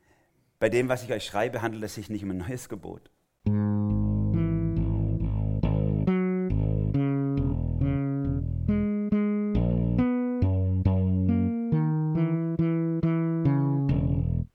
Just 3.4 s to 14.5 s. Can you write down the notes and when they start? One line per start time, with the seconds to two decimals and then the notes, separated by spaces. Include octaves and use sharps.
3.46 G#2
3.90 G#1
4.33 E3
4.76 G#1
5.20 G#1
5.63 G#1
6.07 F#3
6.50 G#1
6.94 C#3
7.37 E1
7.81 C#3
8.25 E1
8.68 G#3
9.12 G#3
9.55 A#1
9.98 B3
10.42 F#2
10.85 F#2
11.28 A#3
11.72 D#3
12.15 E3
12.59 E3
13.03 E3
13.45 C#3
13.89 E1